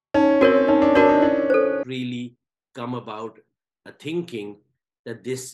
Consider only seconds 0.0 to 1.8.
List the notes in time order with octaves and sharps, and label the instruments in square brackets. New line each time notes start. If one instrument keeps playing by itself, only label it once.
[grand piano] C#4 [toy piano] D#4
[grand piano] C4 [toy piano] F#4 A#4 C#5
[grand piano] C#4 [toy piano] D#4
[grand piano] D4
[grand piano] D4 [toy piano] F#4 A#4 C#5
[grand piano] D#4
[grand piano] C#4 [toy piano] E4
[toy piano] A4 C5